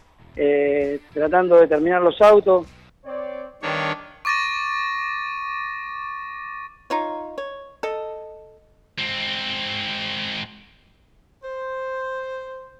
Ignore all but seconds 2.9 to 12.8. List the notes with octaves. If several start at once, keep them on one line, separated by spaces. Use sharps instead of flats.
C4 C#5 D5
E2 G2 D#3 D4 C#5
C#6 D6 A6 A#6 D#7
D#4 F4 C#5
C#5
A4 D#5
G#2 C4
C5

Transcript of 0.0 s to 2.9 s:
eh, tratando de terminar los autos.